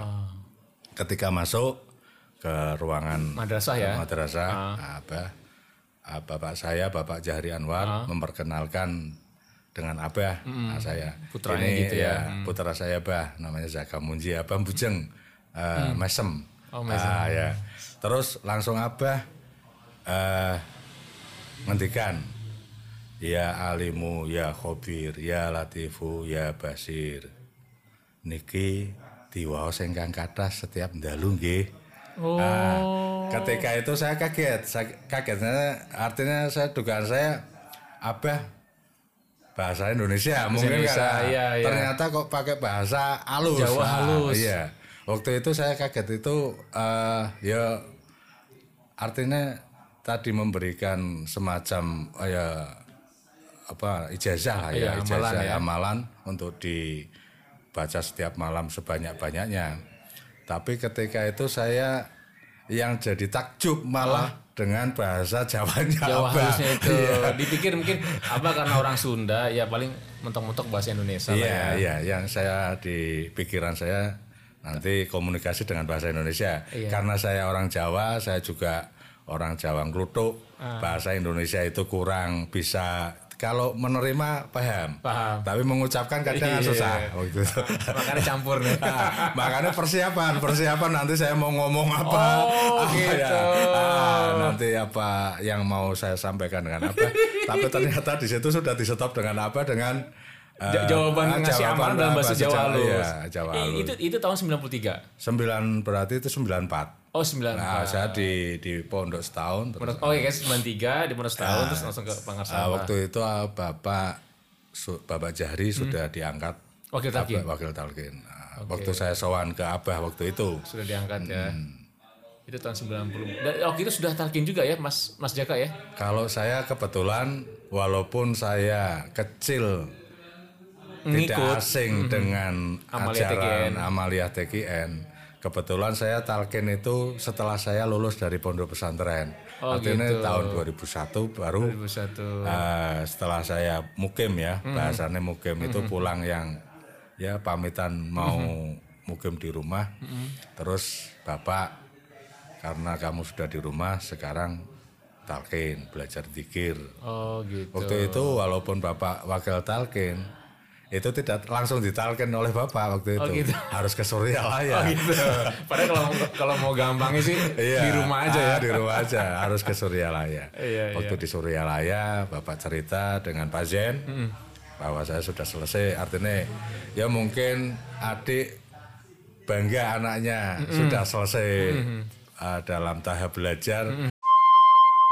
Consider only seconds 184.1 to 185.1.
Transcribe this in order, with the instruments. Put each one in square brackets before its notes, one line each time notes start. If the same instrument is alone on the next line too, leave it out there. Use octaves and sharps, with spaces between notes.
[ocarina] C6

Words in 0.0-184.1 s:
Ah. Ketika masuk ke ruangan Madrasah ya. madrasah, apa ah, bapak saya Bapak Jahri Anwar memperkenalkan dengan abah nah, saya Putranya ini gitu ya. putra saya bah namanya Zaka Munji Abah Bujeng eh, Mesem Oh, Maison. Ah, ya. Terus langsung Abah eh ngendikan Ya alimu, ya khobir, ya latifu, ya basir. Niki diwaos ingkang kathah setiap dalu nggih. Oh. Ah, ketika itu saya kaget, saya kagetnya artinya saya dugaan saya Abah bahasa Indonesia mungkin Indonesia, karena iya, iya. ternyata kok pakai bahasa halus. Jawa Ah, halus. iya. Waktu itu saya kaget itu eh ya artinya tadi memberikan semacam eh, ya apa ijazah lah ya, Iya, ijazah amalan ya. amalan untuk dibaca setiap malam sebanyak-banyaknya. Tapi ketika itu saya yang jadi takjub malah dengan bahasa Jawanya Jawa Abah. halusnya itu Iya. dipikir mungkin apa karena orang Sunda ya paling mentok-mentok bahasa Indonesia lah Iya, ya. iya, yang saya di pikiran saya nanti komunikasi dengan bahasa Indonesia. Iya. Karena saya orang Jawa, saya juga orang Jawa Nglutuk. Ah. Bahasa Indonesia itu kurang bisa kalau menerima paham. Paham. Tapi mengucapkan kadang Iya. susah waktu itu. Makanya campur nih. Ah, makanya persiapan, persiapan nanti saya mau ngomong apa, Oh, apa gitu. Ah, nanti apa yang mau saya sampaikan dengan apa. Tapi ternyata di situ sudah di stop dengan apa dengan Ja- jawaban ah, ngasih amalan dalam bahasa Jawa halus. Iya, Jawa Eh, halus. itu itu tahun 93. Sembilan berarti itu 94. Oh, 94. Nah, saya di di pondok setahun. terus, Oh iya kan 93 di pondok setahun terus langsung ke ah, Pangarsama. waktu itu ah, Bapak Su- Bapak Jahri Hmm. sudah diangkat Wakil Talkin. Abah- Wakil Talkin. Nah, Waktu saya sowan ke Abah waktu itu. sudah diangkat ya. Hmm. Itu tahun 90. Dan waktu itu sudah talkin juga ya Mas Mas Jaka ya? Kalau saya kebetulan walaupun saya kecil tidak Ngikut. asing dengan Amalia ajaran TKN. Amalia TKN. Kebetulan saya talkin itu setelah saya lulus dari pondok pesantren. Oh, Artinya gitu. tahun 2001 baru 2001. eh, setelah saya mukim ya, Hmm. bahasannya mukim itu pulang yang ya pamitan mau Hmm. mukim di rumah. Terus Bapak karena kamu sudah di rumah sekarang talkin belajar dikir. Oh gitu. Waktu itu walaupun Bapak wakil talkin itu tidak langsung ditalkin oleh Bapak waktu itu. Oh, gitu. Harus ke Suryalaya. Oh gitu. Padahal kalau kalau mau gampangnya sih Iya, di rumah aja ya. ah, di rumah aja harus ke Suryalaya. Iya, Waktu di Suryalaya, bapak cerita dengan Pak Zen bahwa saya sudah selesai. Artinya, ya mungkin adik bangga anaknya sudah selesai uh, dalam tahap belajar.